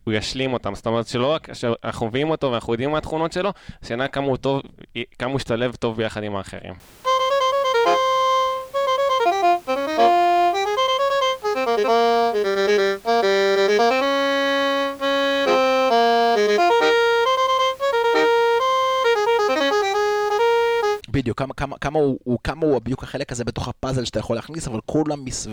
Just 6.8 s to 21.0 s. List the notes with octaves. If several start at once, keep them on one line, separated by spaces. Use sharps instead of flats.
C5
C5
C#5
C5
C#5
C5
A#4
F4 G#4 C5
C#5
C5
C#5
C5
A#4
F4
G4
F4
C4
C#4
D#4
A#3 C#4 F4
G4
G#4
C5
C5
C#5
C#5
C5
G#4
C4
A#3
G#3
C4
A#3
G#3
G3
G3
G#3
G3
A#3
G3
G3
G#3
A#3
C4
C#4
C#4
F3 G#3 C4
A#3
G#3
G#3
F4
A#4
D#4 G4 A#4
C5
C5
C5
C5
C#5
A#4
A#4
D#4 G4 A#4
C5
A#4
G#4
A#4
G#4
C4
D#4
C#4
G#4
G4
G#4
G#4
A#4
G#4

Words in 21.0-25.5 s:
בדיוק, כמה, כמה, כמה, הוא, הוא, כמה הוא בדיוק החלק הזה בתוך הפאזל שאתה יכול להכניס, אבל כולם